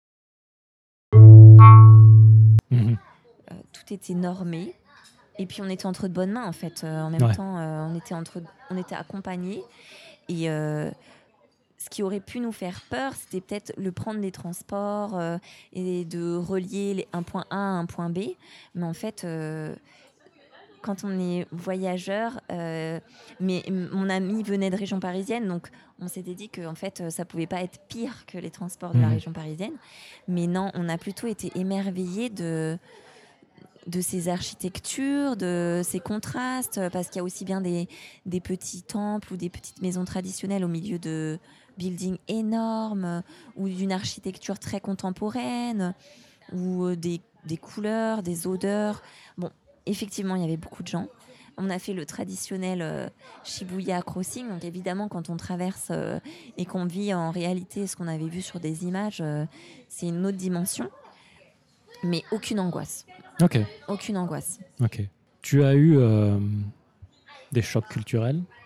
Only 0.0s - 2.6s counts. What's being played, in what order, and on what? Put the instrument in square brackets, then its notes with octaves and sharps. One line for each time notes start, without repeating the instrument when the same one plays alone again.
[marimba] A2
C#6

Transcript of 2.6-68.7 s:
Mhm. Euh, tout était normé. Et puis on était entre de bonnes mains en fait. En même Ouais. temps, on était entre, on était accompagnés. Et ce qui aurait pu nous faire peur, c'était peut-être le prendre des transports euh, et de relier les- un point A à un point B. Mais en fait, euh, quand on est voyageur, euh, mais mon ami venait de région parisienne, donc on s'était dit que en fait, euh, ça pouvait pas être pire que les transports de la Mhm. région parisienne. Mais non, on a plutôt été émerveillés de de ces architectures, de ces contrastes, parce qu'il y a aussi bien des, des petits temples ou des petites maisons traditionnelles au milieu de buildings énormes, ou d'une architecture très contemporaine, ou euh, des, des couleurs, des odeurs. Bon, effectivement, il y avait beaucoup de gens. On a fait le traditionnel euh, Shibuya Crossing. Donc évidemment, quand on traverse euh, et qu'on vit en réalité ce qu'on avait vu sur des images, euh, c'est une autre dimension. Mais aucune angoisse. Ok, Aucune angoisse. ok. Tu as eu Des chocs culturels?